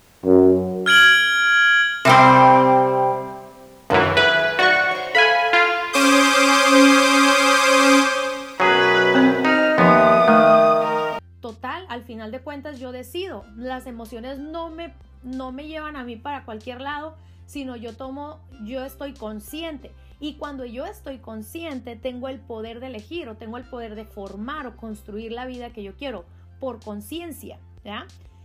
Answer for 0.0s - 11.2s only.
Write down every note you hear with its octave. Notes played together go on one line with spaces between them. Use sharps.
F#2
F6 G#6 D7 F#7
C3 G3 C4
C#2 F#2 C3 D#3 E3 D4
G#4 B4 E5
G#2 F3 F#4 D5 C#6
C5 C#5
A4 F5 G#5 B5
F4
C#4 C5 D6 D#6 G6
F#2 B2 F#3 G#4 B4
C4 C5
D#4 F6
D#2 F3 B3 E5 C6 D#6
D#3 A3
A#4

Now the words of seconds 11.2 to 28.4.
total, al final de cuentas yo decido, las emociones no me, no me llevan a mí para cualquier lado, sino yo tomo, yo estoy consciente. Y cuando yo estoy consciente, tengo el poder de elegir o tengo el poder de formar o construir la vida que yo quiero por conciencia, ¿ya?